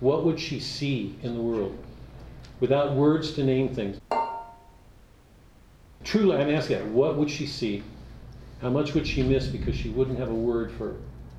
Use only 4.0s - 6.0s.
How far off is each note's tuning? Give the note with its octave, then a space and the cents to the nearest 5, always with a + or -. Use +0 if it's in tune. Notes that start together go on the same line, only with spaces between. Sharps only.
G4 +0 F5 +0 A#5 -25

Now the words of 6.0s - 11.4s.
Truly, I'm asking that. What would she see? How much would she miss because she wouldn't have a word for,